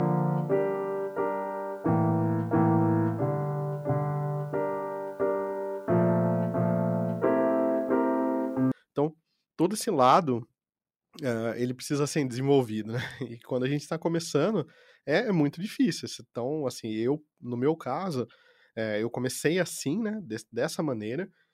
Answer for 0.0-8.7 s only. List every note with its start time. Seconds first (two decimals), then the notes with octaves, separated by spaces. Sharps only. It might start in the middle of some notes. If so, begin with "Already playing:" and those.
Already playing: D3 F3 A#3
0.49 G3 D4 G4 A#4
1.16 G3 D4 G4 A#4
1.84 A2 E3 A#3
2.51 A2 E3 A#3
3.19 D3 G3 D4
3.85 D3 G3 D4
4.53 G3 D4 G4 A#4
5.20 G3 D4 G4 A#4
5.88 A#2 F3 A3
6.54 A#2 F3 A3
7.22 A3 C4 E4 G4 A#4
7.88 A3 C4 E4 G4 A#4
8.56 C3